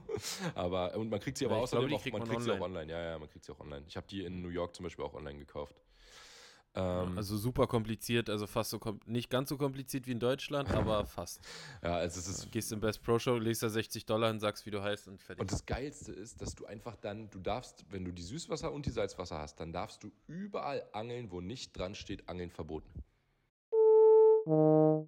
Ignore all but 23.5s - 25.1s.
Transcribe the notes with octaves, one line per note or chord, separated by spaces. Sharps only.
A4
D#3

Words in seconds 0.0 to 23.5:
aber und man kriegt sie aber Ja, außerdem glaube, auch, kriegt man man kriegt sie auch online. online. Ja, ja, man kriegt sie auch online. Ich habe die in New York zum Beispiel auch online gekauft. Ähm, Also super kompliziert, also fast so kom nicht ganz so kompliziert wie in Deutschland, aber fast. ja, also es ist Gehst in Best Pro Show, legst da 60 Dollar und sagst, wie du heißt und fertig. Und das Geilste ist, dass du einfach dann, du darfst, wenn du die Süßwasser und die Salzwasser hast, dann darfst du überall angeln, wo nicht dran steht, Angeln verboten.